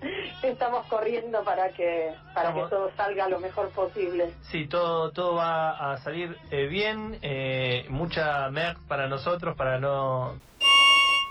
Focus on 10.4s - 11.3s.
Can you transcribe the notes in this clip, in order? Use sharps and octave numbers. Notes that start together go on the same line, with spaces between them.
C#6 F7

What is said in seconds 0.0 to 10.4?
sí. estamos corriendo para que para que todo salga lo mejor posible. Sí, todo todo va a salir eh, bien, eh, mucha merc para nosotros, para no